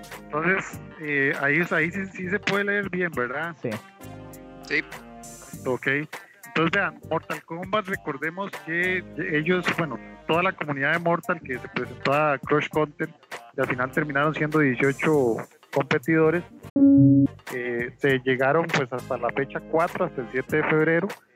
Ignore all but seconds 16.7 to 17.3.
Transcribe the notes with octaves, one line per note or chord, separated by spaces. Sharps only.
C#4
C3